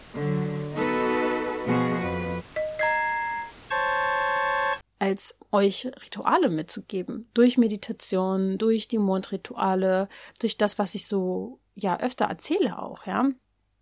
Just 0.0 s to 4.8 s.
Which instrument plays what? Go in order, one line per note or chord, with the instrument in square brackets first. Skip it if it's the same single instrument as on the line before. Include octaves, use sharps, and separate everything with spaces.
[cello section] D3 F#3
B3 D#4 F#4 A4 B4
B2 F3 B3 F#4 G#4
F2 B4
[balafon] D#5
[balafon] D#5 [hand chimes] A#5 G#6 C7
[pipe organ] C5 C#5 A5 C#6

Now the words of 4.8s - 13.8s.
als euch Rituale mitzugeben. Durch Meditation, durch die Mondrituale, durch das, was ich so ja öfter erzähle auch, ja.